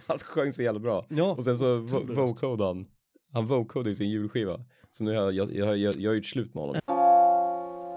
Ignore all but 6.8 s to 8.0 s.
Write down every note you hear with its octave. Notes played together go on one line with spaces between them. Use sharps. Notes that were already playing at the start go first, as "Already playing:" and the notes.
F3 C#4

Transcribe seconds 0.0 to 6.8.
Han sjöng så jävla bra. Ja, Och sen så vocodade han. Han vocodade i sin julskiva. Så nu har jag, jag, jag, jag, jag har gjort slut med honom.